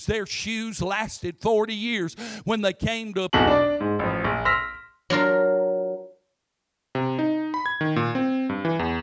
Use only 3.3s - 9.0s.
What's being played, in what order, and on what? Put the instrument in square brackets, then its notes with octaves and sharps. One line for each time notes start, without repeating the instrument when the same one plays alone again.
[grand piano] D1 B1 E2 F#4 A5 F#7
D4 D5
G#2
A1 F3
A#1
C6 E6 F6 A#6 B6
[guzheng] F#3 D4 F4 A#4
[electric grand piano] C3
D#4
B5
G#6
D#3
A#2
C4
G2
E3
E2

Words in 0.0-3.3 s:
Their shoes lasted 40 years. When they came to a